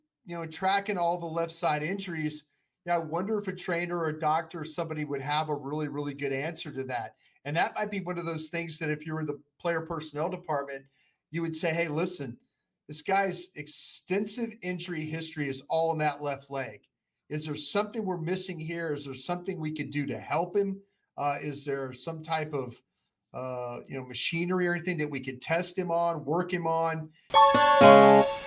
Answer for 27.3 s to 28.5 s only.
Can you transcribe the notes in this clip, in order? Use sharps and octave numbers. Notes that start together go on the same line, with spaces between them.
C#5 A5 C#6
D4
C#3 G#3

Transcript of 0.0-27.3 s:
you know, tracking all the left side injuries, you know, I wonder if a trainer or a doctor or somebody would have a really, really good answer to that. And that might be one of those things that if you were the player personnel department, you would say, hey, listen, this guy's extensive injury history is all in that left leg. Is there something we're missing here? Is there something we could do to help him? Uh, is there some type of uh, you know, machinery or anything that we could test him on, work him on,